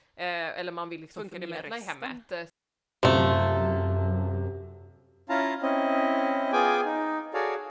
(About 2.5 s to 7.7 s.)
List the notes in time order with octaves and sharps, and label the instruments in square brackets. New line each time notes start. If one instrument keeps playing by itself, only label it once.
[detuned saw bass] F#2 [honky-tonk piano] C3 [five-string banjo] F3 A3
[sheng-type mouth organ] C#4 E4 F4 F5 A5 A#5
C4 C#4 E4 D#5
B3 F4 G#4 G5 G#5 D6
D#4
F#4 G#4 A4 C#5 D5 F5